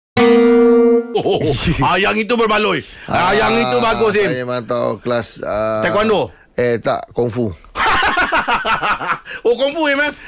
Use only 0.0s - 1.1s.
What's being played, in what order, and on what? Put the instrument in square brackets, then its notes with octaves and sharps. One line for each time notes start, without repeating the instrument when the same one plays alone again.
[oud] A#3 B3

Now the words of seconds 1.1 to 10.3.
ah, yang itu berbaloi. Ah, yang itu bagus, Im. Saya mantau kelas uh, Taekwondo? Eh tak Kungfu oh, kungfu, Im. eh?